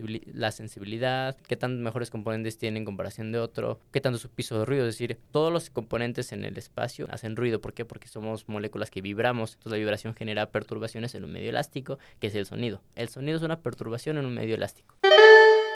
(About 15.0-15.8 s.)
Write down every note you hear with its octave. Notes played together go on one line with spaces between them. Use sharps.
G4
D#5
A4